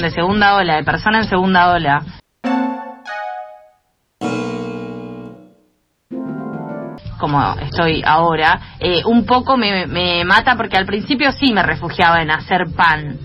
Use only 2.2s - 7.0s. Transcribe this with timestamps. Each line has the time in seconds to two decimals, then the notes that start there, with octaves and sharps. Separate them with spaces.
2.44 A#3 C4 C#5 F#5 A5
3.05 D#5 F#5 G#5
4.22 B1 A#2
6.11 A3 C4 E4 F4 A#4 C5
6.25 D#3 G3 A#3 E4 F#4 C5
6.38 A3 F5
6.53 D#3 F3 E4 A4 A#4 F#5
6.69 D4 E4 C#5 D5
6.82 F4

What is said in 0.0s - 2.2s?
de segunda ola, de persona en segunda ola,